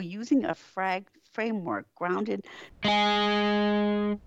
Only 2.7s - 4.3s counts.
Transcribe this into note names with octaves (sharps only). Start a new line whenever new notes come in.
G#3 G#4